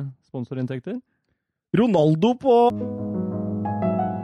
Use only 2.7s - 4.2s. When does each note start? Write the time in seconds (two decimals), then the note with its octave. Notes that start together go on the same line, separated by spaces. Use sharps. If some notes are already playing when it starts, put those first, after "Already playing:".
Already playing: G#2
2.80 B3
2.98 G#2
3.14 F#3
3.31 G#2
3.48 G#2
3.65 G#2 G#5
3.82 F#3 E5
3.99 F#5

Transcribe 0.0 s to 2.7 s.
sponsorinntekter. Ronaldo på